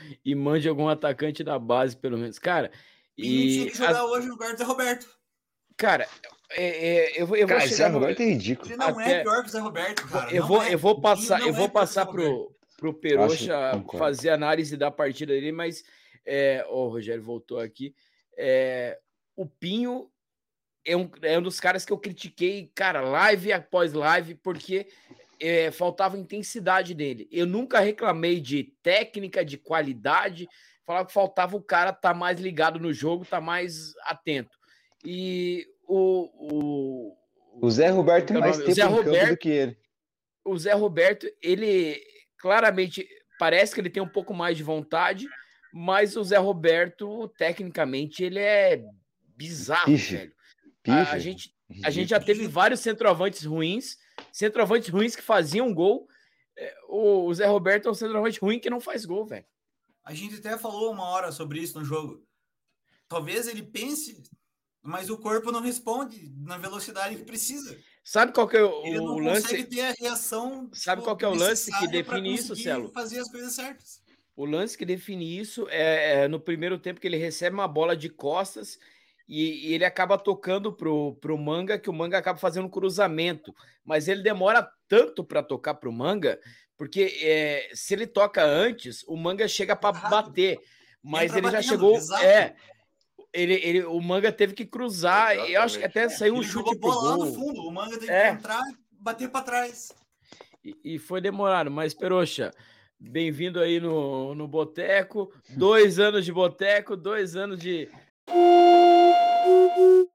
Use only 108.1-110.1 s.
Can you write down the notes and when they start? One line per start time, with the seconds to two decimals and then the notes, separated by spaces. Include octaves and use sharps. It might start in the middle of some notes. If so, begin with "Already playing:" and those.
108.33 F4 F5
109.45 F#4
109.77 F#4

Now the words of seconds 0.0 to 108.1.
e mande algum atacante da base, pelo menos. Cara, e... tinha que jogar as... hoje no lugar do Zé Roberto. Cara, é, é, eu, eu cara, vou chegar Zé Roberto é ridículo. Ele não Até... é pior que o Zé Roberto, cara. Eu vou, é. eu vou passar, eu vou é passar pro, pro Peroxa fazer análise da partida dele, mas é, o Rogério voltou aqui. É, o Pinho é um, é um dos caras que eu critiquei, cara, live após live, porque é, faltava intensidade dele. Eu nunca reclamei de técnica, de qualidade, falava que faltava o cara estar tá mais ligado no jogo, estar tá mais atento. E o. O, o Zé Roberto é mais tempo Zé Roberto, do que ele. O Zé Roberto, ele claramente parece que ele tem um pouco mais de vontade, mas o Zé Roberto, tecnicamente, ele é bizarro, velho. A, a, gente, a gente já teve vários centroavantes ruins, centroavantes ruins que faziam gol. É, o, Zé Roberto é um centroavante ruim que não faz gol, velho. A gente até falou uma hora sobre isso no jogo. Talvez ele pense, mas o corpo não responde na velocidade que precisa. Sabe qual que é o, ele não o lance? ter a reação. Sabe qual que é o lance que define isso, Celo? Fazer as coisas certas. O lance que define isso é, é, no primeiro tempo que ele recebe uma bola de costas e, e, ele acaba tocando pro, pro Manga, que o Manga acaba fazendo um cruzamento, mas ele demora tanto para tocar pro Manga, porque é, se ele toca antes, o Manga chega para bater, mas ele já chegou, exato. é, ele, ele, o Manga teve que cruzar, e eu acho que até saiu um ele chute pro gol. lá no fundo, o Manga teve é. que entrar e bater para trás. E, e, foi demorado, mas Peroxa, bem-vindo aí no, no Boteco, dois anos de Boteco, dois anos de